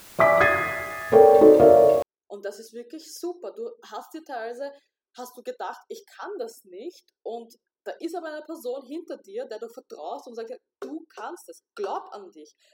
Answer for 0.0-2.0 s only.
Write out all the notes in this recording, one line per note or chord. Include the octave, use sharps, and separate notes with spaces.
D5 E5 G#5 D6 B6
D#6 G#6 A6 C7 D#7
A4 A#4 C#5 D5 G5
D#4 F#4 A4 C5 D5
A#4 C#5 D5 E5 F5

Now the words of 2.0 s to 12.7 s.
Und das ist wirklich super. Du hast dir teilweise, hast du gedacht, ich kann das nicht und da ist aber eine Person hinter dir, der du vertraust und sagt, du kannst es, glaub an dich,